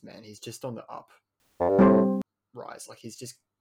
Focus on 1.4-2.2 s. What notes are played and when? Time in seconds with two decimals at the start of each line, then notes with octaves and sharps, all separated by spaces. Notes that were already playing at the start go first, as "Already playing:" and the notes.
1.60 F2
1.69 G2
1.79 A2 G3 C4 G4 C5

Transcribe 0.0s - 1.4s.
man, he's just on the up